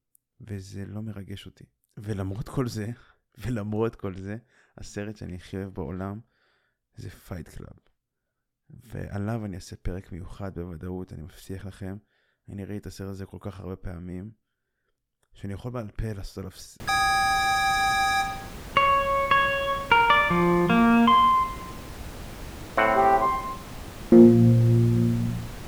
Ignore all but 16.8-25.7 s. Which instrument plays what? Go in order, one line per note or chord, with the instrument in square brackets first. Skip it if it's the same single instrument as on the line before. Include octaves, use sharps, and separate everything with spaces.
[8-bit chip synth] G5 D#6 G#6
[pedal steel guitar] C#5
C#5
A#4
D5
F3
A#3
C6
[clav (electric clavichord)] A2 C4 F#5
[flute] G4
C6
[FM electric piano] A#2 F3